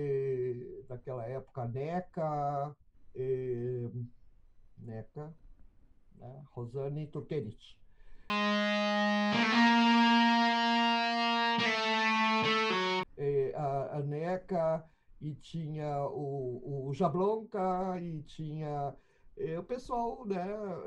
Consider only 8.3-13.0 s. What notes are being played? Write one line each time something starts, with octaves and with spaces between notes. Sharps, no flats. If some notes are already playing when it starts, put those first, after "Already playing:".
Already playing: G#3
A#3
A3
A#3
A#3
A3
A3
F#3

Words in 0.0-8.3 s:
naquela época NECA, NECA, né? Rosane Turkenich.